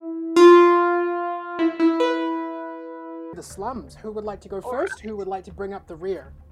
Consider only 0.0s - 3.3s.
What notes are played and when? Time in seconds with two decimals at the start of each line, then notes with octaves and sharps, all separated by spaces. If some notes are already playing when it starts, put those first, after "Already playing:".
Already playing: E4
0.36 F4
1.59 E4
1.80 E4
2.00 B4